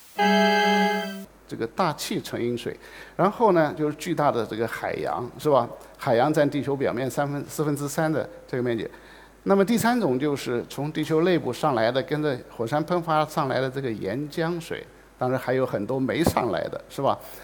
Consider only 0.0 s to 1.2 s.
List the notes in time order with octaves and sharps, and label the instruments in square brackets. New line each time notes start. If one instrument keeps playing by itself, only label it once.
[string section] G3 E5 G6 [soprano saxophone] G#4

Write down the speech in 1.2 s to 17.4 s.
这个大气成因水。然后呢，就是巨大的这个海洋，是吧？海洋占地球表面三分四分之三的这个面积。那么第三种就是从地球内部上来的，跟着火山喷发上来的这个岩浆水，当然还有很多没上来的，是吧？